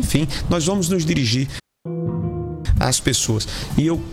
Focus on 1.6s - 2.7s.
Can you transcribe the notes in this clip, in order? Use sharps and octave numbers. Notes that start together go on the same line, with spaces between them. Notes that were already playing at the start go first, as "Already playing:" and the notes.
E3 F4
G#2 B2 D#3
D#2 D#3 F4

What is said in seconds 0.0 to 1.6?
enfim, nós vamos nos dirigir